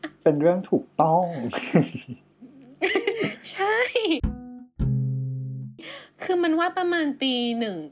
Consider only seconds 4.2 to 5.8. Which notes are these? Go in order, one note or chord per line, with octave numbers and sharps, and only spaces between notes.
B3
C3 G#3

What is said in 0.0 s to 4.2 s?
เป็นเรื่องถูกต้องใช่